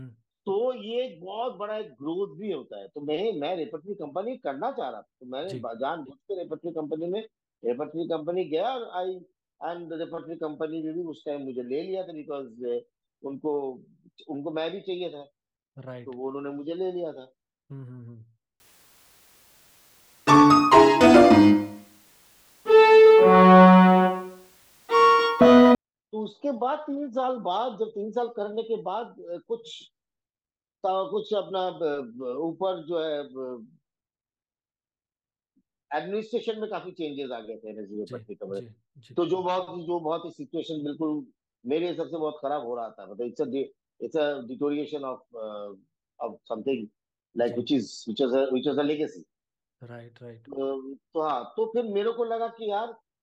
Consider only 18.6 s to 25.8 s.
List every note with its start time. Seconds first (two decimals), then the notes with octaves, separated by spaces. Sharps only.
20.27 D3 A5 C#6 D6
20.50 D#6
20.72 E4 G#4 A#5 C6
21.01 B3 E4
21.14 F4 D5 F5
21.31 G#2
22.68 A4
23.21 F#3
24.91 A#4 C#6
25.41 B3 B4 D#5 E5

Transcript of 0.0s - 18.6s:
तो ये एक बहुत बड़ा एक ग्रोथ भी होता है। तो मैं मैं रेपटरी कंपनी करना चाह रहा था। तो मैंने जान बुझ के रेपटरी कंपनी में रेपटरी कंपनी गया और आई एंड रेपटरी कंपनी ने भी उस टाइम मुझे ले लिया था बिकॉज़ उनको उनको मैं भी चाहिए था। राइट तो वो उन्होंने मुझे ले लिया था। हम्म, हम्म।